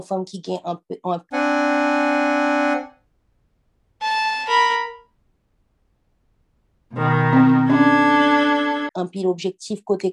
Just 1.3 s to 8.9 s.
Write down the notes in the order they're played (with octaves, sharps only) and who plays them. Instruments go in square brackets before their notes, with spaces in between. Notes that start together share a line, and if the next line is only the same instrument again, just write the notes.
[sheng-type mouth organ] C4 D4 F#5 G#5
[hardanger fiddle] A5
A#4 B5
[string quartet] B2 D#3
[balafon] C4
[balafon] C#4 [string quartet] D4 A4 G#6